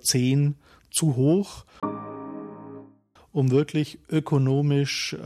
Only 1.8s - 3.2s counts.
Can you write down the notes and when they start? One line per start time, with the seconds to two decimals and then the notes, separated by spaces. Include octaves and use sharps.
1.83 A1 G#3 D#4 A#5 D6